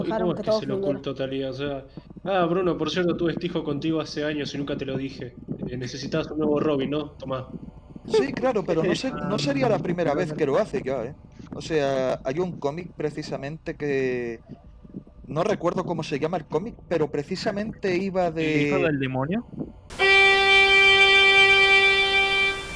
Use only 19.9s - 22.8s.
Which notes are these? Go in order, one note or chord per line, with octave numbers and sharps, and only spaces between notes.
G4 G5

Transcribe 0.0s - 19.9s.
y dejaron cómo es que se lo ocultó Talía? O sea, ah, Bruno, por cierto, tuve este hijo contigo hace años y nunca te lo dije. Eh, necesitabas un nuevo Robin, ¿no? Tomá. Sí, claro, pero no, sería la primera vez que lo hace ya, ¿eh? O sea, hay un cómic precisamente que... No recuerdo cómo se llama el cómic, pero precisamente iba de... ¿El hijo del demonio?